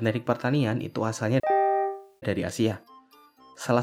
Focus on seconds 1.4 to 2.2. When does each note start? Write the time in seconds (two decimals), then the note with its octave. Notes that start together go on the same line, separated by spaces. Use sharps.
1.43 D#5
1.47 G5
1.50 G4